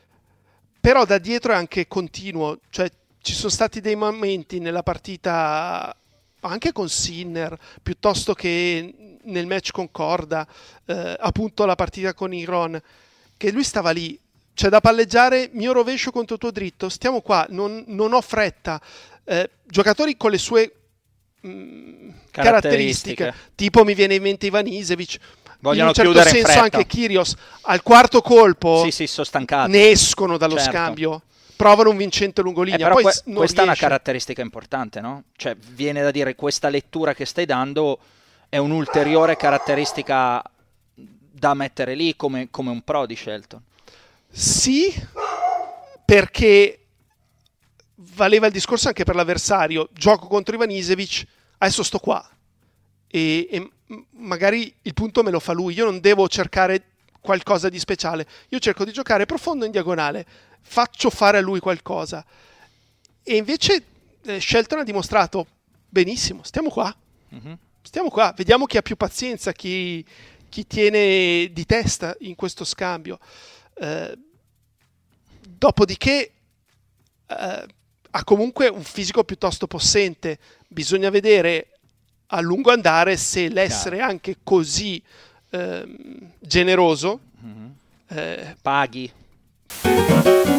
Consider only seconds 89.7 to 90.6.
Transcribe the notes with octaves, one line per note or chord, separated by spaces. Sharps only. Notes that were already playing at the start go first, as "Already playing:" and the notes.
A3 B3 F#4 G#4
G4 G#4 A#4
D#3 E3 G3 A#3 C4 C#4
F#4 C#5 D#5 E5 G5
B3 C#4 D4